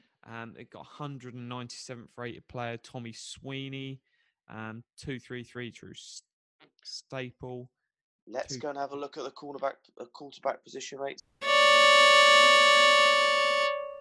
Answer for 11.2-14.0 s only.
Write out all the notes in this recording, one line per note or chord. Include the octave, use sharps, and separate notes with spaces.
C#5 D5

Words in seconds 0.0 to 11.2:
Um, they've got 197th rated player Tommy Sweeney, um, 233 Drew Sample. Let's Two- go and have a look at the cornerback, uh, quarterback position, mate.